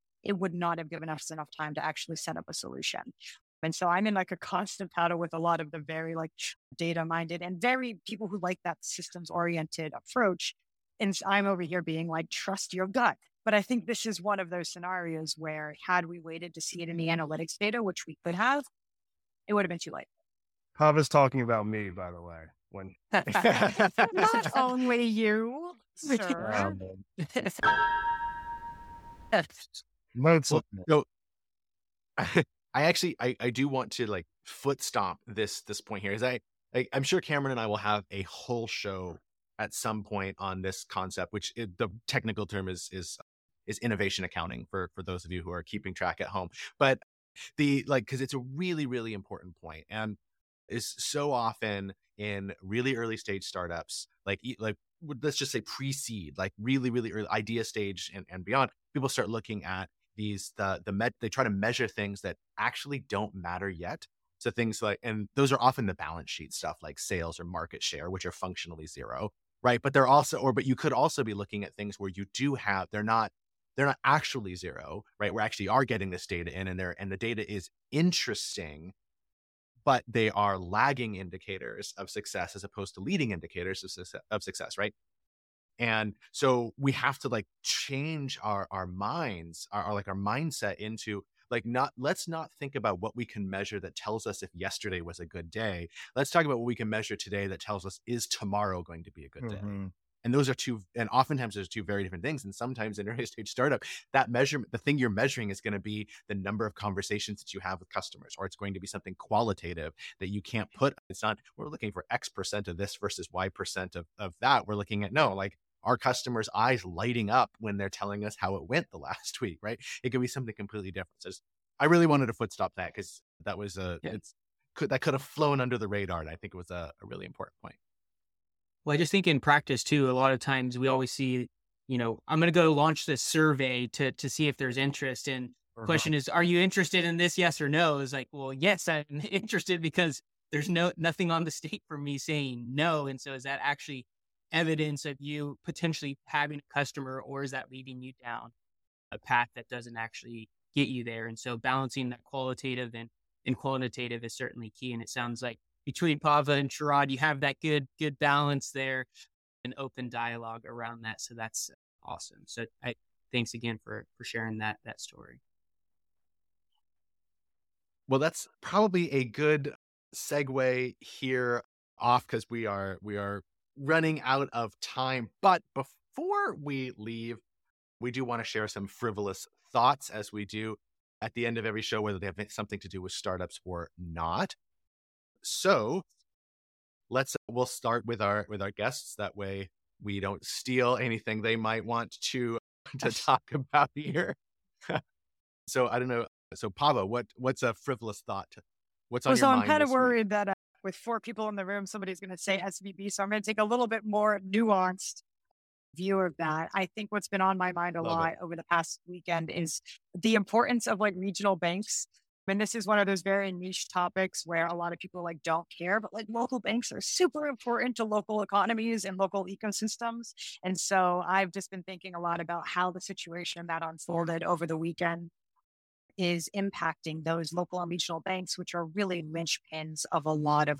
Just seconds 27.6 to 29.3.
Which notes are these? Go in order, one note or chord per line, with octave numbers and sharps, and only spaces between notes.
A#5 E6 G6 G#6